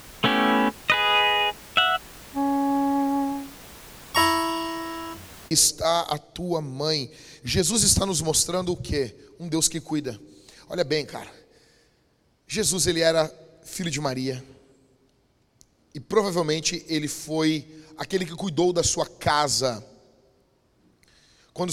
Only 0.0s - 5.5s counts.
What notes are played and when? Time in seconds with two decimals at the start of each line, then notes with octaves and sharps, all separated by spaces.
0.24 A3 B3 C#4 E4 G4
0.90 G#4 B4 D#5
1.77 E5 F#5
2.34 C#4
4.15 E4 A#5 C#6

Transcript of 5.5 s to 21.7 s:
está a tua mãe. Jesus está nos mostrando o que? Um Deus que cuida. Olha bem, cara. Jesus ele era filho de Maria. E provavelmente ele foi aquele que cuidou da sua casa quando